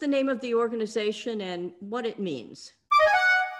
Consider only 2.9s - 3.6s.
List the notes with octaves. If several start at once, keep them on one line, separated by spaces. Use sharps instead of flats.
D6
D#5
G#5
F#5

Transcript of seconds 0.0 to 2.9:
the name of the organization and what it means?